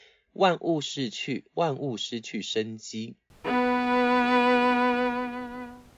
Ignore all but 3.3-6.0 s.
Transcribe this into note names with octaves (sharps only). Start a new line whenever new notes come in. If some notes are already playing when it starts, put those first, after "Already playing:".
B3 B4